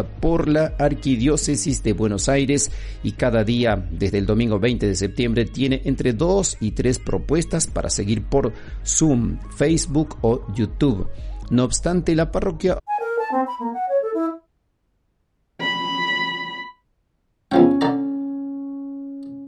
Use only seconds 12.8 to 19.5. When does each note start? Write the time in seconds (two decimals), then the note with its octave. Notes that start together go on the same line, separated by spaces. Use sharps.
12.87 G#5
13.00 A#4
13.18 A5
13.31 C4
13.47 B5
13.60 A#3
13.73 F#5
13.89 C#5
14.02 A4
14.14 E4
15.61 B5
17.51 E2 F3 C#4 G5
17.81 D3 D5 A#5